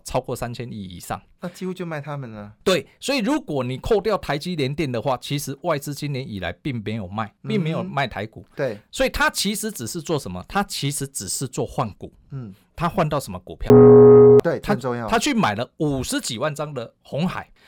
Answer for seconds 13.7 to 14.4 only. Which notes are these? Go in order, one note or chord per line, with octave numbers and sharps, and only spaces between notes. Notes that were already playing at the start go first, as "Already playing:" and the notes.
Already playing: B2 B3 G#4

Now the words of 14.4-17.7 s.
对，他很重要。他去买了五十几万张的红海，